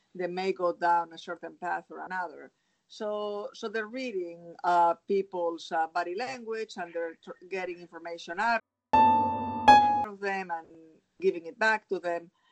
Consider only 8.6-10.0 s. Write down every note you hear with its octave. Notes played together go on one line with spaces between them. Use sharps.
A5
G#5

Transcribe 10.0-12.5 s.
of them and giving it back to them.